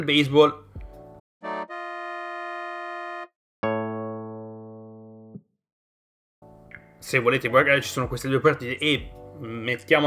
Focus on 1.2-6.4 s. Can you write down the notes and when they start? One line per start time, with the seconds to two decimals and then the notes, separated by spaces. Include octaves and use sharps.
1.43 F#3 A3 D#4 D5
1.69 F4 D#5
3.63 A2 C#5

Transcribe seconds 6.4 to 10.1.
se volete guardare ci sono queste due partite e mettiamo